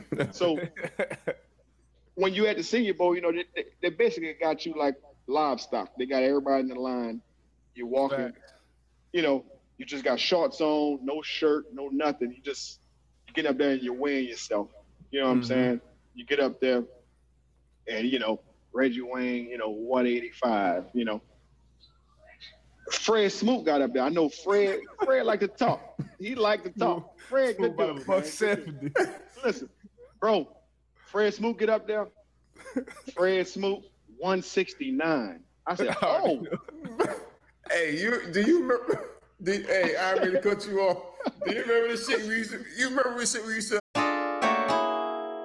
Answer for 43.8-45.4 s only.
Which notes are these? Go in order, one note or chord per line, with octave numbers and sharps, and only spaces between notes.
D4 F4 G#4 A4 D#5
A3 A#3 F#4 C#5 E5 G5
E4 G#4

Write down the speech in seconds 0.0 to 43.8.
yeah. So when you at the Senior Bowl, you know, they, they, basically got you like livestock. They got everybody in the line. You're walking, you know, you just got shorts on, no shirt, no nothing. You just you get up there and you're weighing yourself. You know what mm-hmm. I'm saying? You get up there, and you know Reggie Wayne, you know 185, you know. Fred Smoot got up there. I know Fred. Fred like to talk. He like to talk. Fred good dude. Buck seventy. Listen, bro. Fred Smoot get up there. Fred Smoot 169. I said, oh. hey, you do you remember? Did, hey, I already cut you off. Do you remember the shit we used to? You remember the shit we used to?